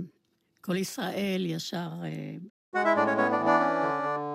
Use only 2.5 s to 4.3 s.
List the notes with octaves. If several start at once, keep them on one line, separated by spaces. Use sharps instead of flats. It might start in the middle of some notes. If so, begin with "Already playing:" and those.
G#3 F#4 F#5
E4 E5
A2 D4 D5
C#4 C#5
B3 C#4 C#5
D4 D5
E3
D4 D5
C#4
D3
D3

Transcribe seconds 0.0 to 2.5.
כל ישראל ישר, אה,